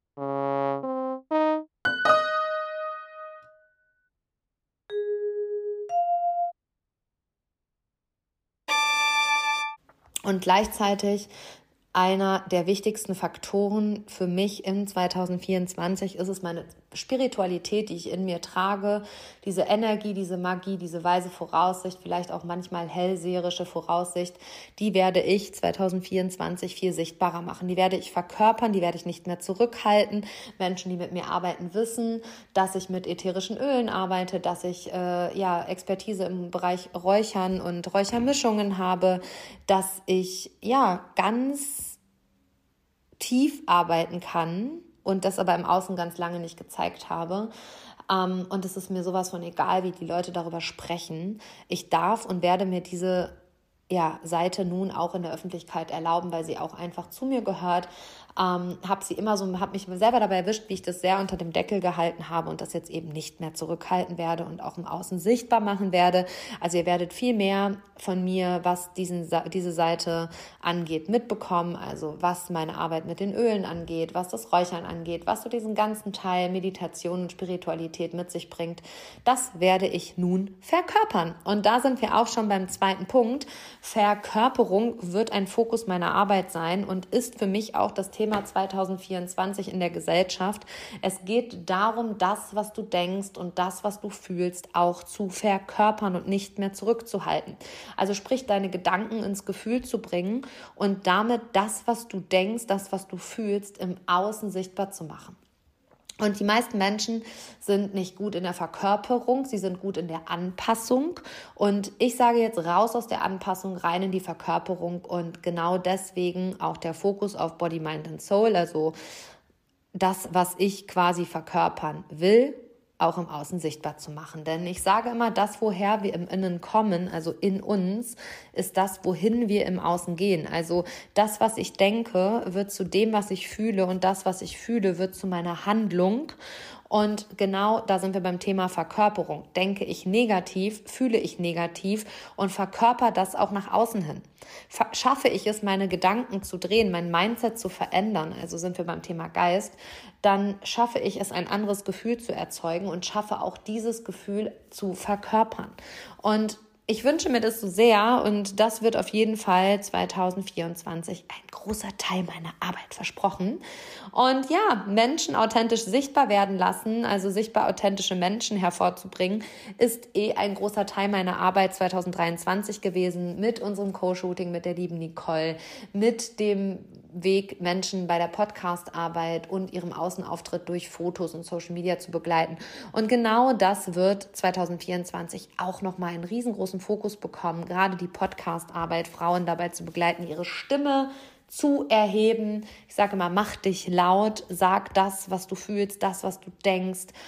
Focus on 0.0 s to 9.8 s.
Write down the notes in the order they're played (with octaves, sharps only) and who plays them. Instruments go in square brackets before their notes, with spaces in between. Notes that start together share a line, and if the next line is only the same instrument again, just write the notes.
[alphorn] C#3
C4
D#4
[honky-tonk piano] F#6
D#5 D#6
[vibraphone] G#4
F5
[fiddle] A5 D6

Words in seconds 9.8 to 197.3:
Und gleichzeitig einer der wichtigsten Faktoren für mich in 2024 ist es meine Spiritualität, die ich in mir trage, diese Energie, diese Magie, diese weise Voraussicht, vielleicht auch manchmal hellseherische Voraussicht, die werde ich 2024 viel sichtbarer machen. Die werde ich verkörpern, die werde ich nicht mehr zurückhalten. Menschen, die mit mir arbeiten, wissen, dass ich mit ätherischen Ölen arbeite, dass ich äh, ja Expertise im Bereich Räuchern und Räuchermischungen habe, dass ich ja ganz tief arbeiten kann und das aber im Außen ganz lange nicht gezeigt habe. Ähm, und es ist mir sowas von egal, wie die Leute darüber sprechen. Ich darf und werde mir diese ja, Seite nun auch in der Öffentlichkeit erlauben, weil sie auch einfach zu mir gehört, ähm, habe sie immer so, habe mich selber dabei erwischt, wie ich das sehr unter dem Deckel gehalten habe und das jetzt eben nicht mehr zurückhalten werde und auch im Außen sichtbar machen werde. Also ihr werdet viel mehr von mir, was diesen, diese Seite angeht, mitbekommen. Also was meine Arbeit mit den Ölen angeht, was das Räuchern angeht, was so diesen ganzen Teil Meditation und Spiritualität mit sich bringt. Das werde ich nun verkörpern. Und da sind wir auch schon beim zweiten Punkt. Verkörperung wird ein Fokus meiner Arbeit sein und ist für mich auch das Thema Thema 2024 in der Gesellschaft. Es geht darum, das, was du denkst und das, was du fühlst, auch zu verkörpern und nicht mehr zurückzuhalten. Also sprich, deine Gedanken ins Gefühl zu bringen und damit das, was du denkst, das, was du fühlst, im Außen sichtbar zu machen. Und die meisten Menschen sind nicht gut in der Verkörperung, sie sind gut in der Anpassung. Und ich sage jetzt raus aus der Anpassung, rein in die Verkörperung. Und genau deswegen auch der Fokus auf Body, Mind and Soul, also das, was ich quasi verkörpern will, auch im Außen sichtbar zu machen. Denn ich sage immer, das, woher wir im Innen kommen, also in uns, ist das, wohin wir im Außen gehen. Also das, was ich denke, wird zu dem, was ich fühle und das, was ich fühle, wird zu meiner Handlung. Und genau da sind wir beim Thema Verkörperung. Denke ich negativ, fühle ich negativ und verkörper das auch nach außen hin. Schaffe ich es, meine Gedanken zu drehen, mein Mindset zu verändern, also sind wir beim Thema Geist, dann schaffe ich es, ein anderes Gefühl zu erzeugen und schaffe auch dieses Gefühl zu verkörpern. Und ich wünsche mir das so sehr und das wird auf jeden Fall 2024 ein großer Teil meiner Arbeit versprochen. Und ja, Menschen authentisch sichtbar werden lassen, also sichtbar authentische Menschen hervorzubringen, ist eh ein großer Teil meiner Arbeit 2023 gewesen mit unserem Co-Shooting mit der lieben Nicole, mit dem Weg, Menschen bei der Podcast-Arbeit und ihrem Außenauftritt durch Fotos und Social Media zu begleiten. Und genau das wird 2024 auch nochmal einen riesengroßen Fokus bekommen, gerade die Podcast-Arbeit, Frauen dabei zu begleiten, ihre Stimme zu erheben. Ich sage immer, mach dich laut, sag das, was du fühlst, das, was du denkst